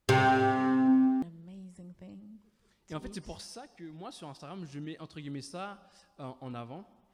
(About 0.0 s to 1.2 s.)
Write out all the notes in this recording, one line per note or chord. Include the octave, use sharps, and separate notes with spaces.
C3